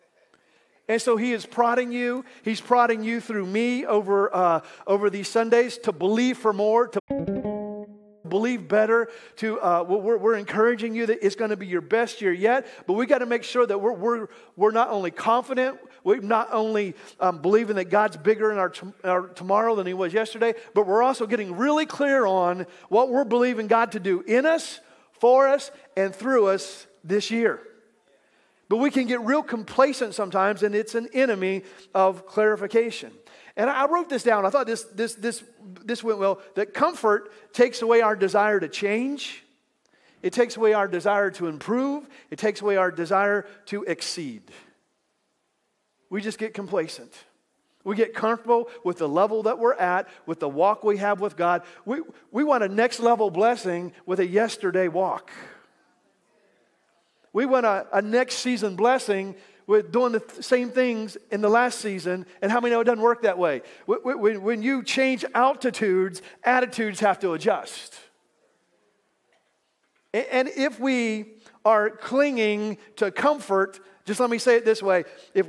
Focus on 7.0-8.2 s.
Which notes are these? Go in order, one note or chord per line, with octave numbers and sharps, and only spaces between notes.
C#4
E3
G3
C4
G#3